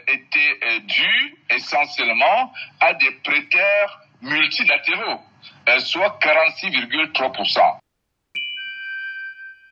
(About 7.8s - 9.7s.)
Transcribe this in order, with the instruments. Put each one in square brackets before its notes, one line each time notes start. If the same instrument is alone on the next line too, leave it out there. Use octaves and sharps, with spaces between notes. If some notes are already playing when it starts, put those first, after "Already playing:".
[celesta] D7 D#7 F#7
[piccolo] G6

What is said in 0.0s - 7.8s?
était euh, due essentiellement à des prêteurs multilatéraux, soit 46,3%,